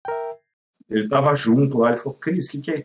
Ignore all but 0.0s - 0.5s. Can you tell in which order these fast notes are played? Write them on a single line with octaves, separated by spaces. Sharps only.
G5 A#4 E5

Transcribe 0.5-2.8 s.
Ele tava junto lá, ele falou, Cris, o que, que é isso?